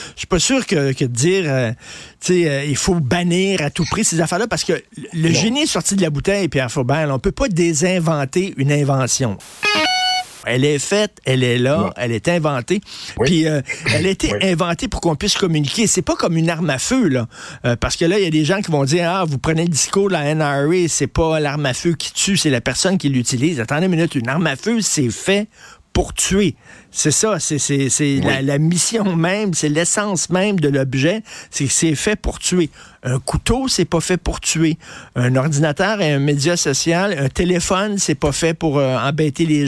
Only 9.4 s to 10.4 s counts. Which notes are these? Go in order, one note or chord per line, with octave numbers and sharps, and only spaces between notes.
G#4
D#4
F#5